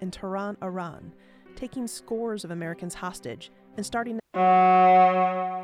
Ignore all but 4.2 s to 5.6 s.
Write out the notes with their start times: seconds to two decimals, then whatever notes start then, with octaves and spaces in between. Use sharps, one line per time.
4.35 F#3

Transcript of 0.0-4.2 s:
in Tehran, Iran, taking scores of Americans hostage and starting